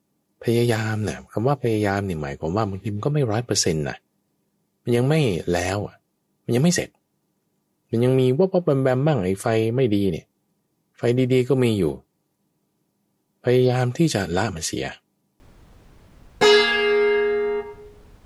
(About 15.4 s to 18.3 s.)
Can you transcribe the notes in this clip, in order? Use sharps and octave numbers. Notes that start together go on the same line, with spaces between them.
A#3 G#4